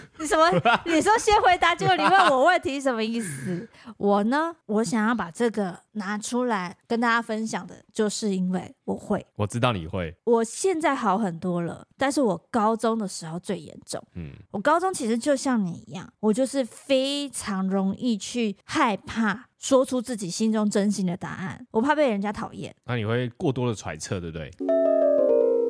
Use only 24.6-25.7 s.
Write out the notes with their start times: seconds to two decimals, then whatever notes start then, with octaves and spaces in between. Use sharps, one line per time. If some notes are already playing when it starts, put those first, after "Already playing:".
Already playing: C#4 F#4 A4
24.69 E5
24.85 D#5
25.02 D5
25.18 C4 E4 G#4 C5
25.29 A#4
25.41 B4